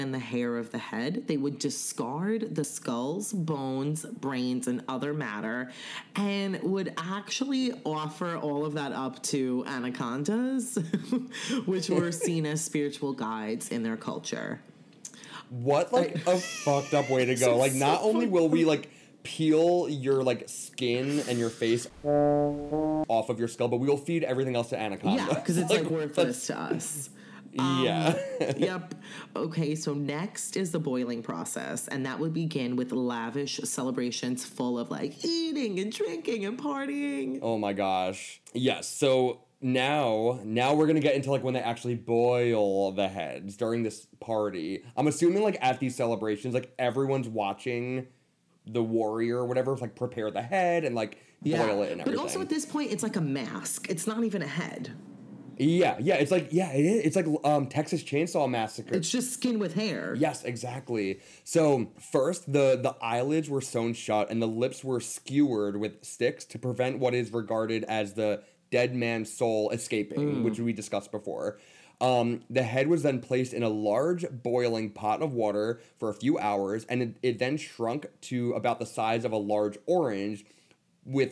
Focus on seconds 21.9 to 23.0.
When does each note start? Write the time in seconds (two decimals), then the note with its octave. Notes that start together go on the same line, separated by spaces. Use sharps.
22.04 D3
22.72 D#3